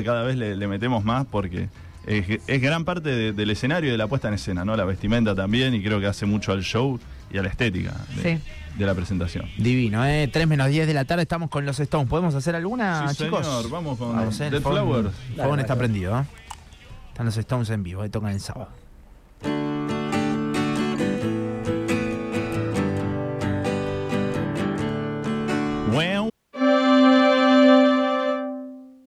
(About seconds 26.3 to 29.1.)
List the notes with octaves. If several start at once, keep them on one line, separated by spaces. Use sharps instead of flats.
C4 D5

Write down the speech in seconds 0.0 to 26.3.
cada vez le, le metemos más porque es, es gran parte de- del escenario y de la puesta en escena, ¿no? La vestimenta también, y creo que hace mucho al show y a la estética de, Sí. de la presentación. Divino, ¿eh? 3 menos 10 de la tarde estamos con los Stones. ¿Podemos hacer alguna, Sí, chicos? señor. Vamos con ¿eh? Dead Flowers. El phone está prendido, ¿eh? Están los Stones en vivo, ahí tocan el sábado. Well,